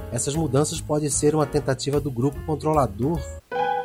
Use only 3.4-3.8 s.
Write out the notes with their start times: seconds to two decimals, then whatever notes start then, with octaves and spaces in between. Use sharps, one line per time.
3.52 B4
3.55 G5
3.59 G#5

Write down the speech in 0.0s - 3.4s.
essas mudanças podem ser uma tentativa do grupo controlador